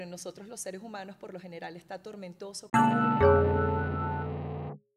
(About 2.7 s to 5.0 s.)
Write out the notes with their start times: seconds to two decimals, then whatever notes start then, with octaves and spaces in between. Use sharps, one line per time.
2.74 B2 D3 G#3 A#3 A5 E6 F#6
3.20 F2 G#4 C#5 G#5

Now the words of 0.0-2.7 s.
en nosotros los seres humanos por lo general está tormentoso